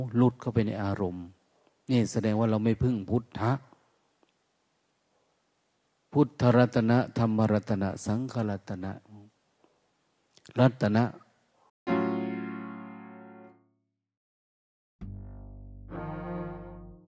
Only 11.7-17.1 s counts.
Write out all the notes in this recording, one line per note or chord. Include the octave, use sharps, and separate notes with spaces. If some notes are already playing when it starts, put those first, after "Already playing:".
A2 F#3 C#4 F4
G1
D#3 F3